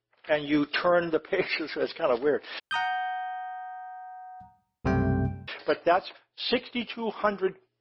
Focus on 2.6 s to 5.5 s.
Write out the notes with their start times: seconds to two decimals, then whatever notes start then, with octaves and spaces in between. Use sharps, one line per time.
2.71 F#5 A#5 D#6 G6
4.85 B1 F#2 C3 G3 A3 G5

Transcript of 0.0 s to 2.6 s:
and you turn the pages it's kind of weird.